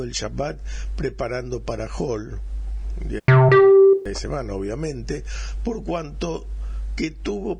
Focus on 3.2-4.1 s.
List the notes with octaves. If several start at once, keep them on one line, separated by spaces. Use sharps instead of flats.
C3
G4